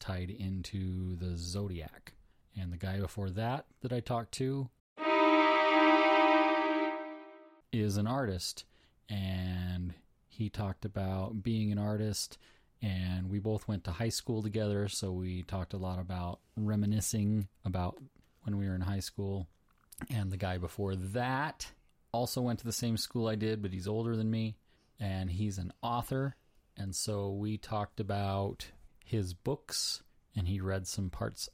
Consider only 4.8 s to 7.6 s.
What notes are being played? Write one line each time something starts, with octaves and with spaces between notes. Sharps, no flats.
D#4 E4 G4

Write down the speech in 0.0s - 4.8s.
tied into the zodiac. And the guy before that that I talked to